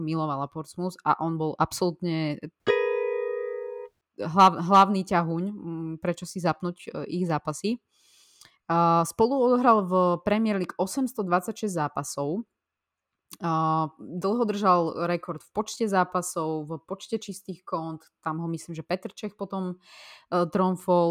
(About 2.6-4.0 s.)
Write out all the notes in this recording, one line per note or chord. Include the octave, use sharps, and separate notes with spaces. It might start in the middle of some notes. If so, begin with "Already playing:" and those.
G#4 A#4 B4